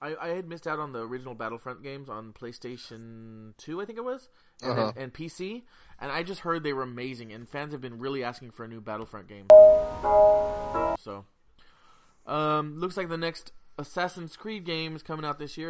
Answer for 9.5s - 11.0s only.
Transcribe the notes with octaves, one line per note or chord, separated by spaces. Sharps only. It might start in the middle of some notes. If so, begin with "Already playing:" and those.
Already playing: G#3 B3 D#4 G#4
G#3 C#4 G#4 B4
C#4 E4 A#4 E5